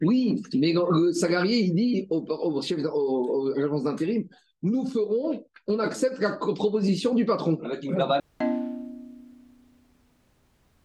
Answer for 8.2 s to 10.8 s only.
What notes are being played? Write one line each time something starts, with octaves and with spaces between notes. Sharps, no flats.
B3 C#4 E4 D#5